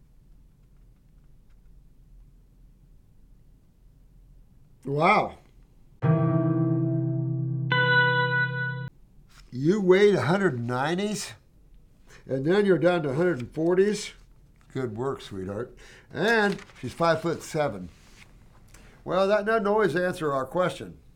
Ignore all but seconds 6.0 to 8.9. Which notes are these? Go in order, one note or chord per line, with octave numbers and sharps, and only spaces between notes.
C3 D#3 E3
B4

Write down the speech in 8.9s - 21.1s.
You weighed 190s, and then you're down to 140s. Good work, sweetheart. And she's five foot seven. Well, that doesn't always answer our question